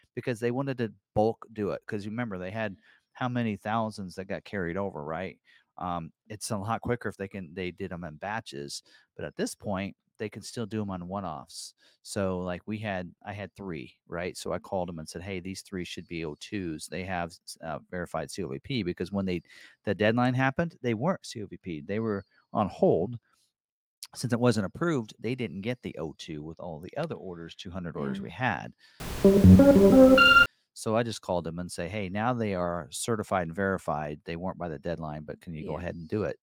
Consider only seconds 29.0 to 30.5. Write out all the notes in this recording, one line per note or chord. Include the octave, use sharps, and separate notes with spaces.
G3
F#2
C#4
G3
C4
F6